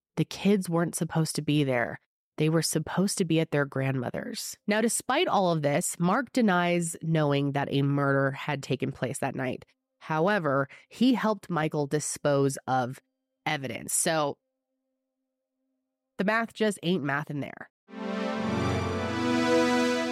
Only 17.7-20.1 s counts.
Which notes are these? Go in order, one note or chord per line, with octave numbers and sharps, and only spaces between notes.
G3 A3 C4
F#2 A#2 C#3 A3 D6
B3 E4 B4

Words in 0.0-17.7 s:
The kids weren't supposed to be there. They were supposed to be at their grandmother's. Now, despite all of this, Mark denies knowing that a murder had taken place that night. However, he helped Michael dispose of evidence. So the math just ain't math in there.